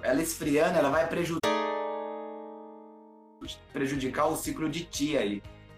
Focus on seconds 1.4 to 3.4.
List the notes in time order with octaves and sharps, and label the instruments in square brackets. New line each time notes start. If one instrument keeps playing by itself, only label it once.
[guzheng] A3 D#4 G#4 D5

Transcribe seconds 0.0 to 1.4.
Ela esfriando, ela vai